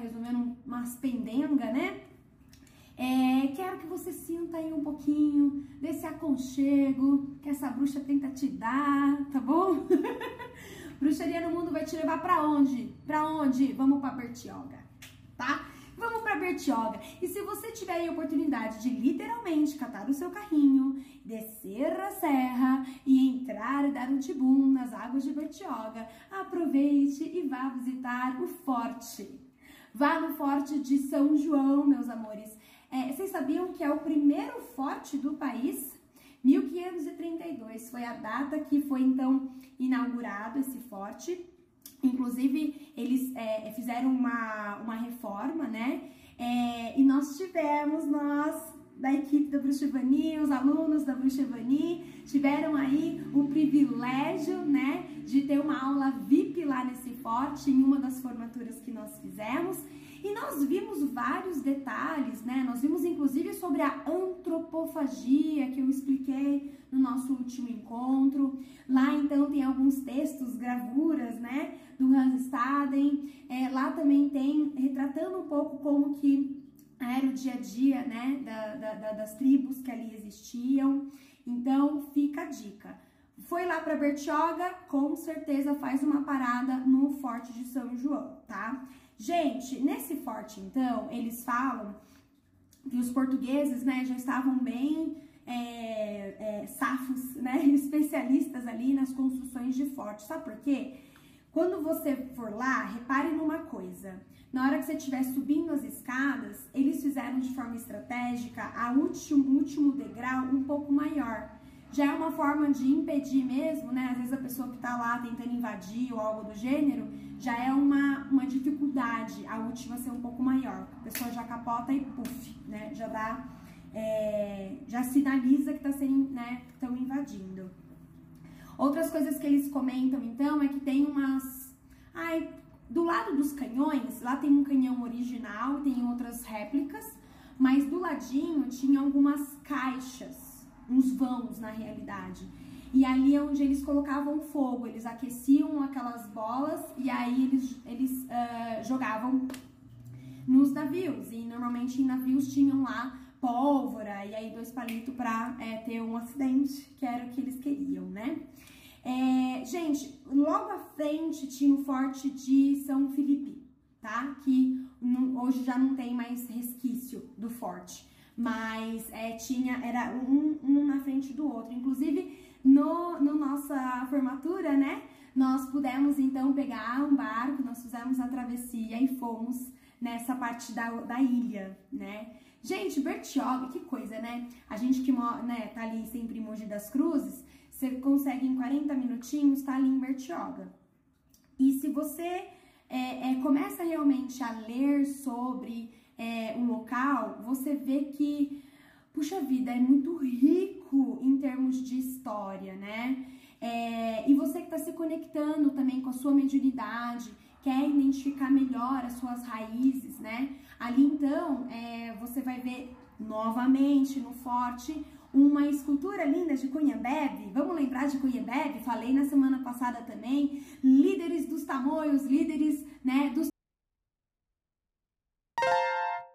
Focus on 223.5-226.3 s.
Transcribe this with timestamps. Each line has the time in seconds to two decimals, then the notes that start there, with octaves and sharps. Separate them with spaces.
225.58 A#5
225.62 C5
225.67 F5
225.71 A5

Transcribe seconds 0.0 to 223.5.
resolvendo umas pendenga, né? É, quero que você sinta aí um pouquinho desse aconchego que essa bruxa tenta te dar, tá bom? Bruxaria no mundo vai te levar para onde? Para onde? Vamos para Bertioga, para Bertioga. E se você tiver a oportunidade de literalmente catar o seu carrinho, descer a serra e entrar e dar um tibum nas águas de Bertioga, aproveite e vá visitar o forte. Vá no forte de São João, meus amores. É, vocês sabiam que é o primeiro forte do país? 1532 foi a data que foi então inaugurado esse forte. Inclusive, eles é, fizeram uma, uma reforma, né? É, e nós tivemos, nós da equipe da Bruxevani, os alunos da Bruxevani, tiveram aí o privilégio, né, de ter uma aula VIP lá nesse forte, em uma das formaturas que nós fizemos. E nós vimos vários detalhes, né? Nós vimos inclusive sobre a antropofagia que eu expliquei no nosso último encontro. Lá então tem alguns textos, gravuras, né? Do Hans Staden. É, lá também tem retratando um pouco como que era o dia a dia, né? Da, da, da, das tribos que ali existiam. Então fica a dica. Foi lá para Bertioga, com certeza faz uma parada no Forte de São João, tá? Gente, nesse forte, então, eles falam que os portugueses, né, já estavam bem é, é, safos, né, especialistas ali nas construções de fortes. Sabe por quê? Quando você for lá, repare numa coisa. Na hora que você estiver subindo as escadas, eles fizeram de forma estratégica a último, último degrau um pouco maior já é uma forma de impedir mesmo, né? Às vezes a pessoa que tá lá tentando invadir ou algo do gênero, já é uma, uma dificuldade a última ser um pouco maior. A pessoa já capota e puf, né? Já dá, é, já sinaliza que tá sendo, né? Estão invadindo. Outras coisas que eles comentam então é que tem umas, ai, do lado dos canhões, lá tem um canhão original, tem outras réplicas, mas do ladinho tinha algumas caixas uns vãos na realidade. E ali é onde eles colocavam fogo, eles aqueciam aquelas bolas e aí eles, eles uh, jogavam nos navios. E normalmente em navios tinham lá pólvora e aí dois palitos para é, ter um acidente, que era o que eles queriam, né? É, gente, logo à frente tinha o forte de São Felipe, tá? Que não, hoje já não tem mais resquício do forte mas é, tinha, era um, um na frente do outro. Inclusive, no, no nossa formatura, né, nós pudemos então pegar um barco, nós fizemos a travessia e fomos nessa parte da, da ilha, né. Gente, Bertioga, que coisa, né? A gente que né, tá ali sempre em Mogi das Cruzes, você consegue em 40 minutinhos estar tá ali em Bertioga. E se você é, é, começa realmente a ler sobre é, um local, você vê que, puxa vida, é muito rico em termos de história, né? É, e você que está se conectando também com a sua mediunidade, quer identificar melhor as suas raízes, né? Ali então é, você vai ver novamente no forte uma escultura linda de Cunhambebe. Vamos lembrar de Cunhambebe? Falei na semana passada também. Líderes dos tamoios, líderes né, dos